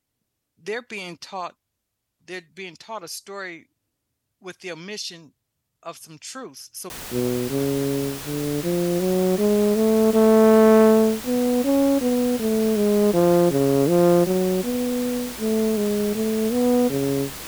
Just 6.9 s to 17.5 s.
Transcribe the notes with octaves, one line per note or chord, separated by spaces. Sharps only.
B2
C#3
D3
F3
F#3
G#3
A3
A3
B3
C#4
B3
A3
G#3
F3
C#3
F3
F#3
B3
A3
G#3
A3
B3
C#3